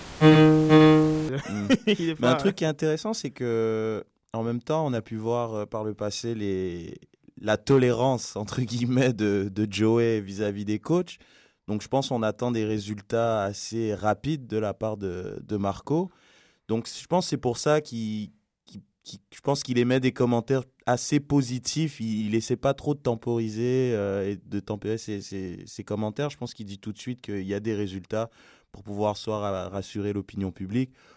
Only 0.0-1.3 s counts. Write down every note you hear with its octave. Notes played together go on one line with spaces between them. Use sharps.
D#3
D#3